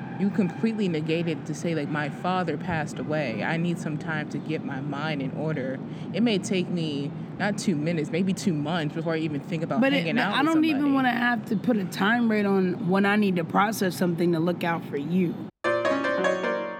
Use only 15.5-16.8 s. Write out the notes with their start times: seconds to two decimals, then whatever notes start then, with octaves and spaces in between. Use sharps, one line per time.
15.64 A#2 C5 D5
15.85 C#5 D#5
15.91 C#4
16.04 C5 D5
16.18 F#3
16.24 C#5 D#5
16.43 A#3 C5 D5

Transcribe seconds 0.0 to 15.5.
You completely negated to say like my father passed away. I need some time to get my mind in order. It may take me not two minutes, maybe two months before I even think about But it, hanging out. I don't even want to have to put a time rate on when I need to process something to look out for you.